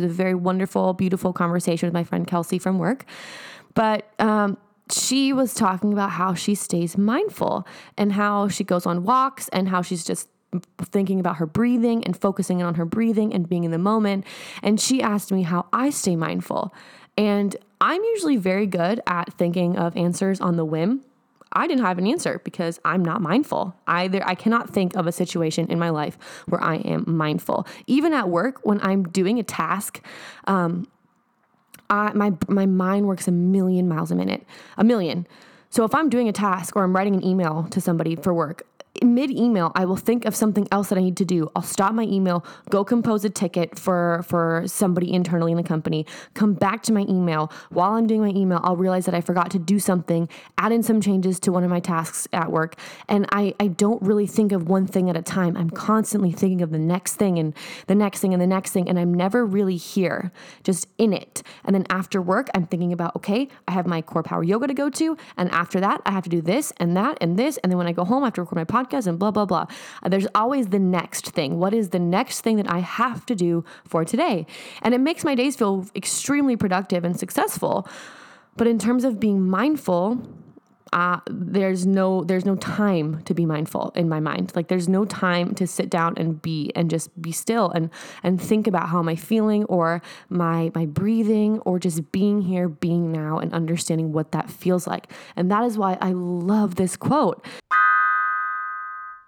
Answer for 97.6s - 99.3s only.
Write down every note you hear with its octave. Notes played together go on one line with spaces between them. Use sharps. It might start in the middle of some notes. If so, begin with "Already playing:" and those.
C6 D#6 F#6 G6 A6 B6